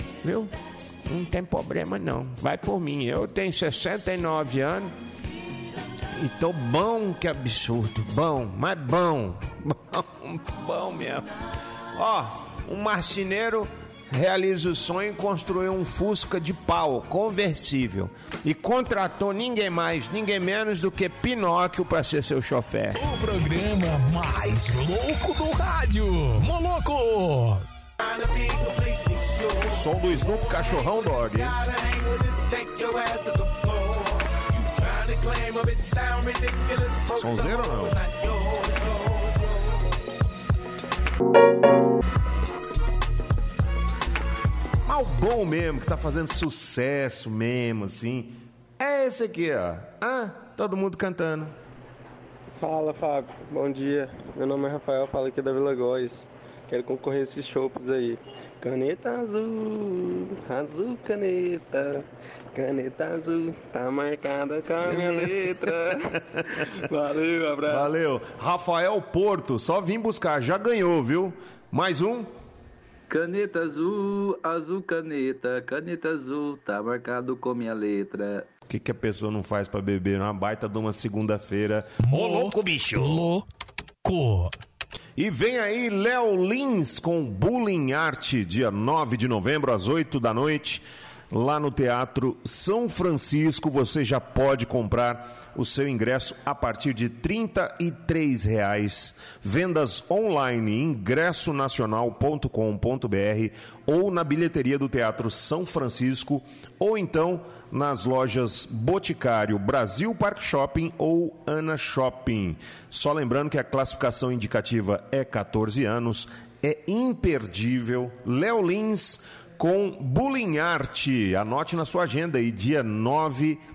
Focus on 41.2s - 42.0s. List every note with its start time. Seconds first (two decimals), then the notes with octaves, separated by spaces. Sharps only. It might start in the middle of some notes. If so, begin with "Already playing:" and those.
Already playing: C3 F#3 A#3
41.34 A#4 C#5
41.63 C3 F#3 A#3 A#4 C#5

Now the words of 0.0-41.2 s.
viu? Não tem problema não. Vai por mim. Eu tenho 69 anos e tô bom que absurdo. Bom, mas bom. Bom, bom mesmo. Ó, um marceneiro realiza o sonho e construiu um Fusca de pau conversível e contratou ninguém mais, ninguém menos do que Pinóquio para ser seu chofer. O programa mais louco do rádio. Moloco! Som do Snoop Cachorrão Dog. hein? Sonzeiro ou não?